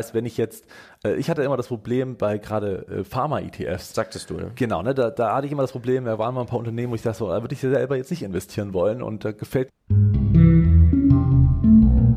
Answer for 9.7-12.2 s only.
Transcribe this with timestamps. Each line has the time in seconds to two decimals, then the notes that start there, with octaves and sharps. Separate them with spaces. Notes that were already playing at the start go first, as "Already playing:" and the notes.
9.90 G#2
10.14 C2
10.34 E3
10.64 E2
10.93 C#4
11.10 C3
11.31 D#1
11.64 A3
11.82 B1
11.97 A#2